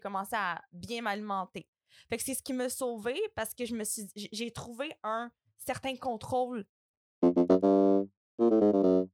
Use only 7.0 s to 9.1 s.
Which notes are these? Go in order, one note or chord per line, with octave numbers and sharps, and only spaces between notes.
F2
F2
F#2
G2
A#2
A2
G#2
G2
F#2